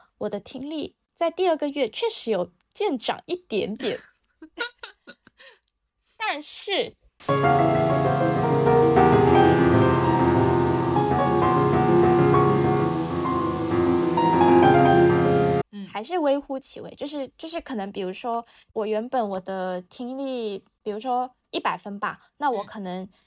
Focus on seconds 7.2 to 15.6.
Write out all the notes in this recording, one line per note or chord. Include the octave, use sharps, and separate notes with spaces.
C#3 C#5
E2 F5
E3 E5
E2 E5
C#3 C#5
E2 C5
E3 C5
E2
A#4
C#3
E2 A#4
E3
E2 G4
C3 G#4
F2
G5
E3
F2
C3
C5
F2
E3 A#5
F2
C3
F2
E3
F2
C#3 G#5
E2
C#5
F3
E2 C6
C#3
E2
F3
E2
C#3
E2 C#6
F3
E2
E3
E3
F2
F2 C6
E3
E3
F2
F2
E3
E3 A#5
F2
G#5
F2
C#3 G5
F5
F2
G5
F3
F2
C#3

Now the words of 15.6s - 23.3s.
还是微乎其微，就是就是可能，比如说我原本我的听力，比如说一百分吧，那我可能